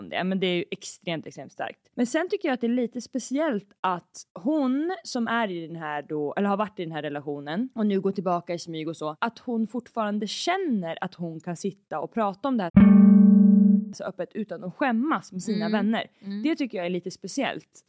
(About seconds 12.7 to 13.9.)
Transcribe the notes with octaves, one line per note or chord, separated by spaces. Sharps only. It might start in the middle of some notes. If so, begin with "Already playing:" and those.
G3 A3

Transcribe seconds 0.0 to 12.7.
om det. Men det är ju extremt, extremt starkt. Men sen tycker jag att det är lite speciellt att hon som är i den här då, eller har varit i den här relationen och nu går tillbaka i smyg och så, att hon fortfarande känner att hon kan sitta och prata om det här